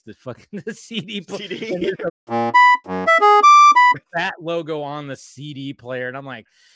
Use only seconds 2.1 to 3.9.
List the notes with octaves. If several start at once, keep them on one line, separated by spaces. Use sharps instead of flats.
A#2
B5
F#2
E5
G#4
D6
B5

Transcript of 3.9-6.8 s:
fat logo on the CD player, and I'm like,